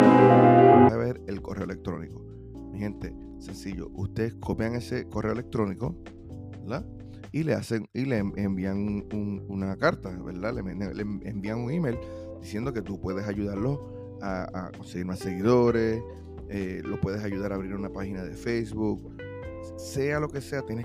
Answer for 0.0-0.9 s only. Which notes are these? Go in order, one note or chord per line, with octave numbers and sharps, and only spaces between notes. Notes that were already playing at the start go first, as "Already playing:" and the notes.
Already playing: B2 G#3 C4 D#4
G4
F4
F4
G4
B2 G#4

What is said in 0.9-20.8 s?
a ver el correo electrónico. Mi gente, sencillo, ustedes copian ese correo electrónico, ¿verdad? y le hacen y le envían una carta, ¿verdad? Le, envían un email diciendo que tú puedes ayudarlo a, conseguir más seguidores, eh, lo puedes ayudar a abrir una página de Facebook, sea lo que sea, tienes